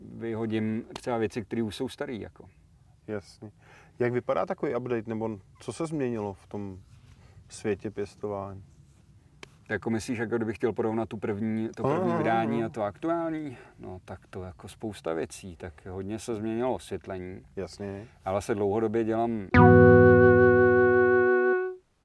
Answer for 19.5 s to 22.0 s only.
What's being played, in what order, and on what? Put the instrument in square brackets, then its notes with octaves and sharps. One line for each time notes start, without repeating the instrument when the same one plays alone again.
[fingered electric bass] F2 G#2 E3 [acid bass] B3 [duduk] F#4